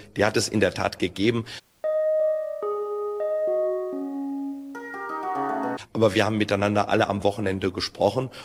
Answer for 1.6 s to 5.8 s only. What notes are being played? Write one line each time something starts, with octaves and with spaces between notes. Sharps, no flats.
D#5
D5
G#4
D#5
F#4
C#4
A#4
G4
D#4
F#4
C#3
A3
B2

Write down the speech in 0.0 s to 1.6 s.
Die hat es in der Tat gegeben,